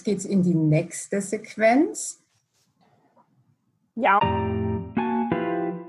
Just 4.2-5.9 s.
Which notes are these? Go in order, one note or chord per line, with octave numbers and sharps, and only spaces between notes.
F2 A2 E3 G4 D5 A#5
A#3 F#4 G#5 A5
F3 E4 F4 G4 B4 F5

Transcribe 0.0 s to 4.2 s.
geht es in die nächste Sequenz. Ja,